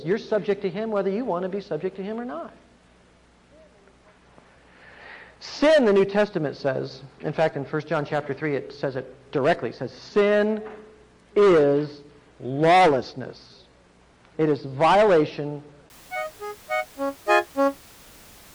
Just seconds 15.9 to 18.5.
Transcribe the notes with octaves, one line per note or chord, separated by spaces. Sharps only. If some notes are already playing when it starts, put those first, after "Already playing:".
D#5 F#5
G#4
D#5 F#5
C#4
F4 G#4 D#5 G#5
C#4